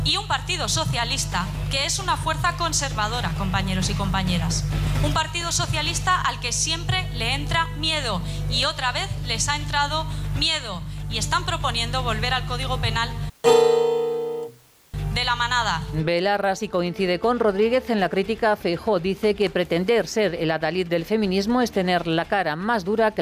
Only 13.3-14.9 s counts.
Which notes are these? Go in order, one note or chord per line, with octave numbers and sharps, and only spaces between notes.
D#3 B3 D#4 A4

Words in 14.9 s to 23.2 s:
de la manada. Belarra sí coincide con Rodríguez en la crítica a Feijó. Dice que pretender ser el adalid del feminismo es tener la cara más dura que